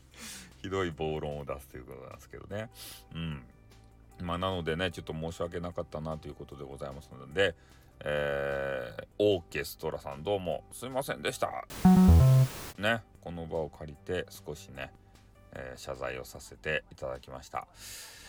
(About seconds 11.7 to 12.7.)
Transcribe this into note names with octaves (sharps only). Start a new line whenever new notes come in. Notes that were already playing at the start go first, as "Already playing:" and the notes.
F#3
F#3
E2
C3